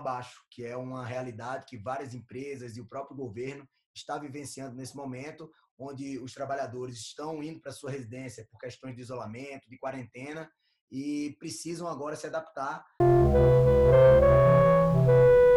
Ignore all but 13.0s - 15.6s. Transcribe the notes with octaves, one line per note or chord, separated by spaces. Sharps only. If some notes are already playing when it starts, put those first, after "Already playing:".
Already playing: C3 F4
C#2
C3 B4
C#2
B4
C3
C5
C#2
C3 C#5
E3
E3
C3
B4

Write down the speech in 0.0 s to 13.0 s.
abaixo, que é uma realidade que várias empresas e o próprio governo está vivenciando nesse momento, onde os trabalhadores estão indo para sua residência por questões de isolamento, de quarentena e precisam agora se adaptar